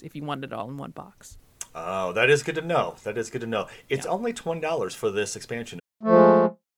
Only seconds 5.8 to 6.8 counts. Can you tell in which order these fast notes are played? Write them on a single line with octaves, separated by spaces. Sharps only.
A3 F3 G#3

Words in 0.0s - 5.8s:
if you want it all in one box. Oh, that is good to know. That is good to know. It's yeah. only twenty dollars for this expansion